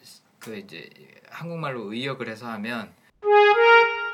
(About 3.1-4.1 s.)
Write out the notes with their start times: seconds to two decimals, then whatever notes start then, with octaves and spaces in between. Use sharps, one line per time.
3.24 G#4
3.55 A#4